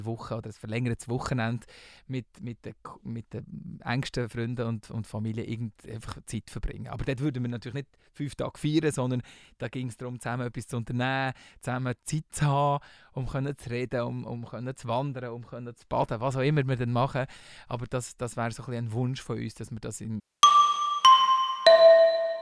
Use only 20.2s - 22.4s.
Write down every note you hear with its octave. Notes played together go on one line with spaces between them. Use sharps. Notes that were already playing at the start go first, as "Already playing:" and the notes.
D6
C6
E5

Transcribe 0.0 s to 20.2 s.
Woche oder ein verlängertes Wochenende mit, mit, den, mit den engsten Freunden und, und Familie irgend einfach Zeit verbringen. Aber dort würden wir natürlich nicht fünf Tage feiern, sondern da ging es darum, zusammen etwas zu unternehmen, zusammen Zeit zu haben, um können zu reden, um, um können zu wandern, um können zu baden, was auch immer wir dann machen. Aber das, das wäre so ein, bisschen ein Wunsch von uns, dass wir das im,